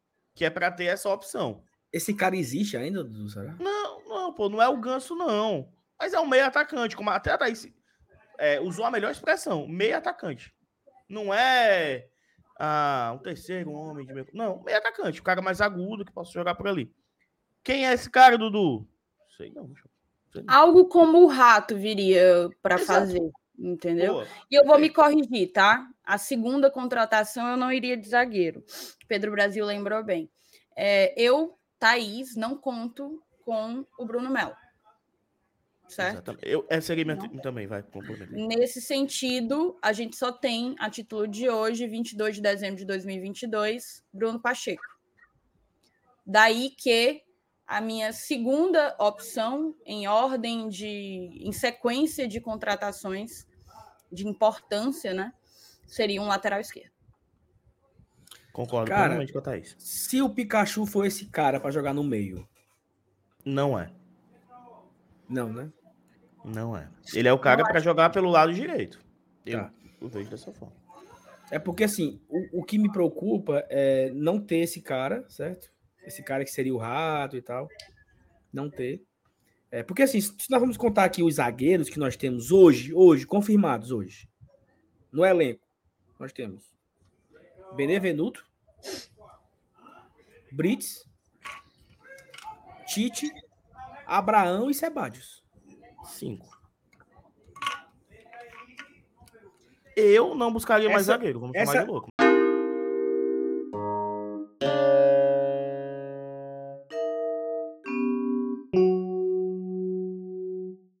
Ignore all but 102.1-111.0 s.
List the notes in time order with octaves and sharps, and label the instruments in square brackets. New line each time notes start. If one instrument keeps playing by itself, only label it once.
[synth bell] C4 D#4 E4 G4 A#4
[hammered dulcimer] G#2
[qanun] C#3 D4
[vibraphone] D#4 A#4 E5
B3 C#4 G4
[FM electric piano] F#3 F#4